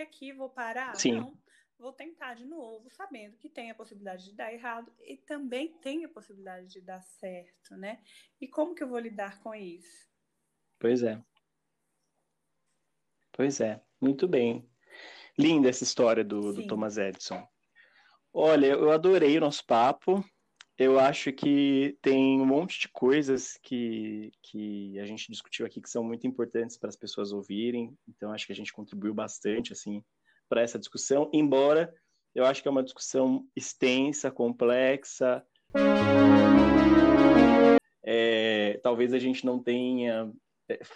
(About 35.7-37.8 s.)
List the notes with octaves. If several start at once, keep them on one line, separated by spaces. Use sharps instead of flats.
G#3 C#4
C#4
G#2
D#4
G#2
D#4
C#2 E4
D#4
C#2
D#4
C#2
C#4
A#3 C#4
A#3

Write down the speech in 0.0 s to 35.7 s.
aqui, vou parar? Sim. Não, vou tentar de novo, sabendo que tem a possibilidade de dar errado e também tem a possibilidade de dar certo, né? E como que eu vou lidar com isso? Pois é. Pois é, muito bem. Linda essa história do, do Thomas Edison. Olha, eu adorei o nosso papo. Eu acho que tem um monte de coisas que, que a gente discutiu aqui que são muito importantes para as pessoas ouvirem. Então, acho que a gente contribuiu bastante assim para essa discussão. Embora eu acho que é uma discussão extensa, complexa.